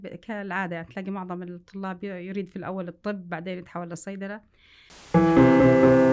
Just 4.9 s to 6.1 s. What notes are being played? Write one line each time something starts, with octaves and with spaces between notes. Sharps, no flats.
E3
C3
C3
C3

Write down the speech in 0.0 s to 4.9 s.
كالعادة يعني تلاقي معظم الطلاب يريد في الأول الطب بعدين يتحول للصيدلة.